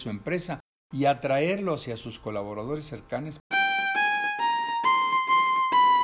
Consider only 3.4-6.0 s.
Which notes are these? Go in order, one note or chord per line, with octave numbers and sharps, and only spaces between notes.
G5
G#5
A#5
C6
C6
B5